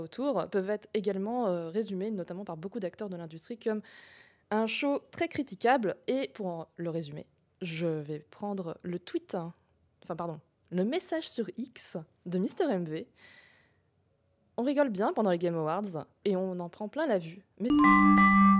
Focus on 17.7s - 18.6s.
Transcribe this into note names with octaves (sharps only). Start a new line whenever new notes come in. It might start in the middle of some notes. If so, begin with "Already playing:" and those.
Already playing: D4
C6
G3 D6
G3 D6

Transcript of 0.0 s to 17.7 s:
autour, peuvent être également euh, résumés, notamment par beaucoup d'acteurs de l'industrie, comme un show très critiquable. Et pour le résumer, je vais prendre le tweet, enfin pardon, le message sur X de Mr MV. On rigole bien pendant les Game Awards et on en prend plein la vue, mais